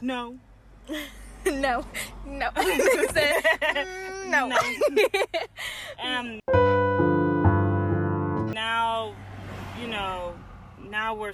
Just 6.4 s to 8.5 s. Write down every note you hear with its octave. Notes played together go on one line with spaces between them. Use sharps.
C5
G2 B4
D3 F3
G2
D3 F3
A2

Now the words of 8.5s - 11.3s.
now, you know, now we're